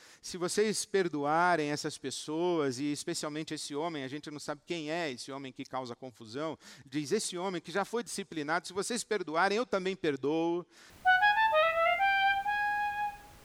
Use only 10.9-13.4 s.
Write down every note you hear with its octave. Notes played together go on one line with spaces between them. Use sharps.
F#5
G#5
A5
D#5
E5
E5
F5
G5
G#5